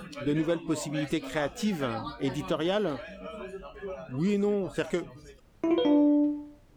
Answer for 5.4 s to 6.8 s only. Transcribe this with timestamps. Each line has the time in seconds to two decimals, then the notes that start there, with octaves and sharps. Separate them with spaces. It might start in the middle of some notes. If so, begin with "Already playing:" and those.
5.64 E4
5.71 F4
5.78 B4
5.85 D4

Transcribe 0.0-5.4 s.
de nouvelles possibilités créatives, éditoriales? Oui et non. C'est-à-dire que